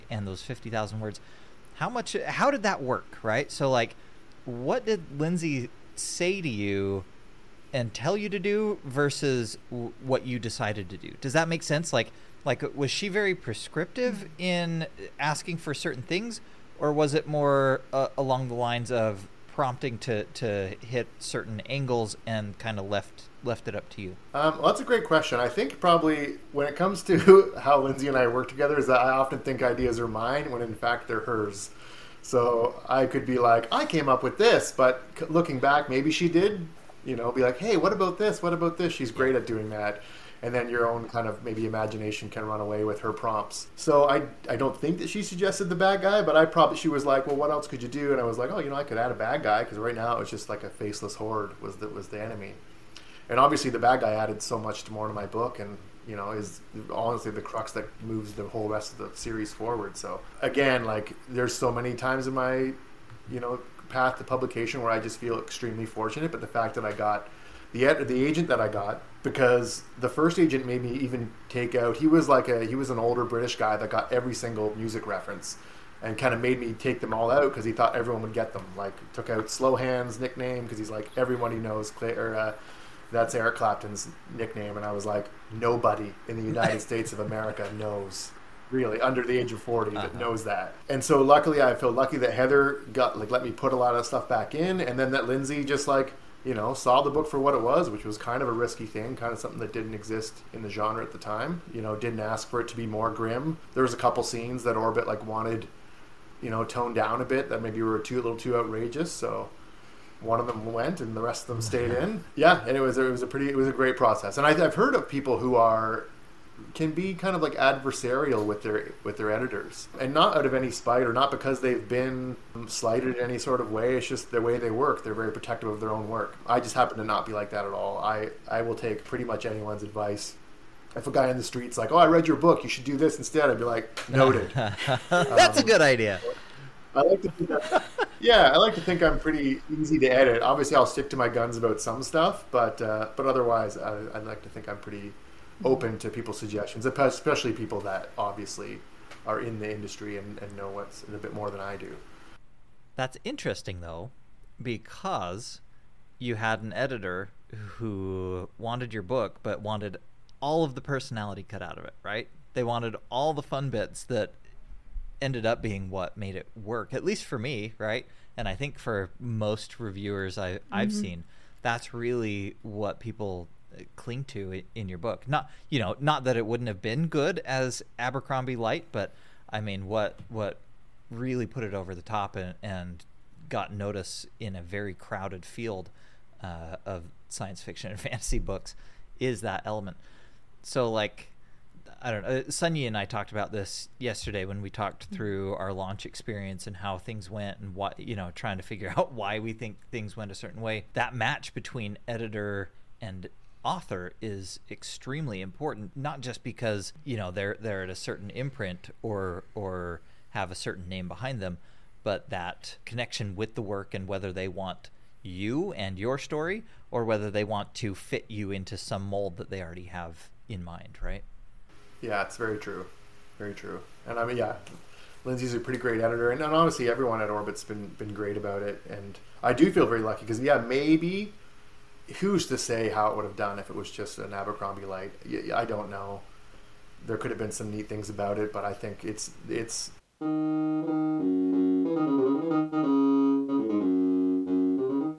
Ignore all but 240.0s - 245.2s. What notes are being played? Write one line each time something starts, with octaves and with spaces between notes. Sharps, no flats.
D#3
E3
D#3
F#2
F#2
E3
D#3
C#3
C3
C#3
D#3
E3
D#3
D#3
C#3
C#3
A2
G#2
F#2
F#2
C3
C#3
D#3